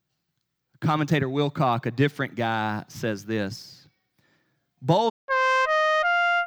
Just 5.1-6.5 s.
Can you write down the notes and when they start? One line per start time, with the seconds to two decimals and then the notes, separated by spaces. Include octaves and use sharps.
5.30 C5
5.67 D#5
6.03 F5